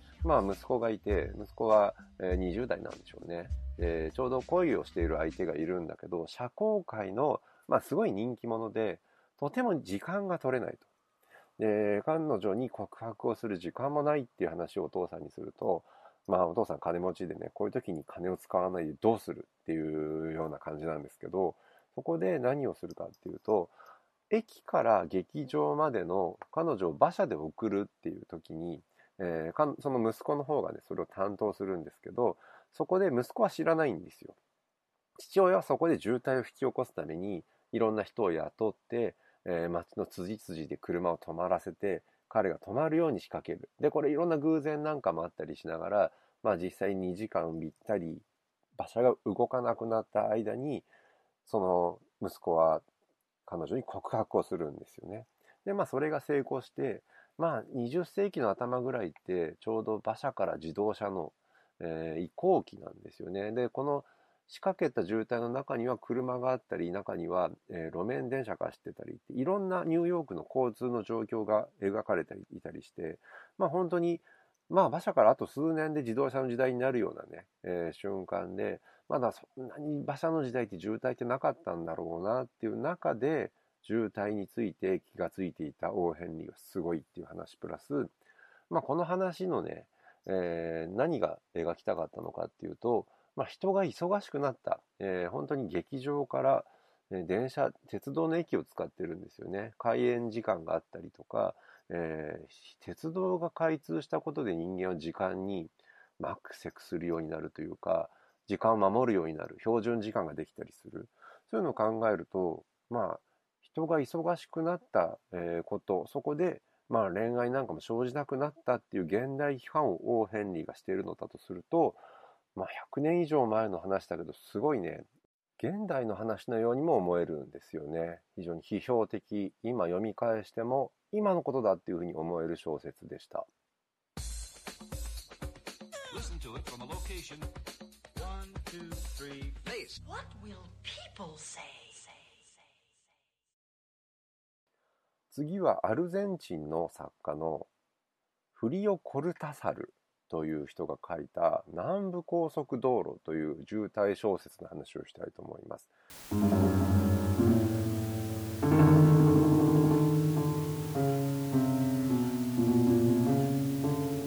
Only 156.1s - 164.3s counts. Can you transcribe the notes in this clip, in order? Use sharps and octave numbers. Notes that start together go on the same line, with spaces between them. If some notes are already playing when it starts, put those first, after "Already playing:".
G#2
G2
F#2
G2
G2
G#2
A#2
A2
D3
D#3
D3
D#3
D3
D#3
D3
D#3
D3
D#3
D3
D#3
D3
D#3
D3
D#3
D3
D3
C#3
C3
B2
A#2
B2
A#2
C3
C#3
D3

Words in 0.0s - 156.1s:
まあ息子がいて、息子は20代なんでしょうね。で、ちょうど恋をしている相手がいるんだけど、社交界の、まあすごい人気者で、とても時間が取れないと。で、彼女に告白をする時間もないっていう話をお父さんにすると、まあお父さん金持ちでね、こういう時に金を使わないでどうするっていうような感じなんですけど、そこで何をするかっていうと、駅から劇場までの彼女を馬車で送るっていう時に、えー、その息子の方がね、それを担当するんですけど、そこで息子は知らないんですよ。父親はそこで渋滞を引き起こすために、いろんな人を雇って、えー、街の辻々で車を止まらせて、彼が止まるように仕掛ける。で、これいろんな偶然なんかもあったりしながら、まあ実際2時間ぴったり 馬車が動かなくなった間に、その息子は彼女に告白をするんですよね。で、まあそれが成功して、まあ20世紀の頭ぐらいってちょうど馬車から自動車の、えー、移行期なんですよね。で、この仕掛けた渋滞の中には車があったり、中には、えー、路面電車が走ってたり、いろんなニューヨークの交通の状況が描かれていたりして、まあ本当に、まあ馬車からあと数年で自動車の時代になるようなね、えー、瞬間で、まだそんなに馬車の時代って渋滞ってなかったんだろうなっていう中で、渋滞について気がついていたオーヘンリーがすごいっていう話プラス、まあこの話のね、えー、何が描きたかったのかっていうと、まあ、人が忙しくなった、えー、本当に劇場から、え電車、鉄道の駅を使ってるんですよね。開園時間があったりとか、えー、鉄道が開通したことで人間は時間にマックセクするようになるというか、時間を守るようになる。標準時間ができたりする。そういうのを考えると、まあ、人が忙しくなった、えこと、そこで、まあ恋愛なんかも生じなくなったっていう現代批判を・ヘンリーがしているのだとすると、まあ100年以上前の話だけど、すごいね、現代の話のようにも思えるんですよね。非常に批評的、今読み返しても、今のことだっていうふうに思える小説でした。次はアルゼンチンの作家のフリオ・コルタサルという人が書いた南部高速道路という渋滞小説の話をしたいと思います。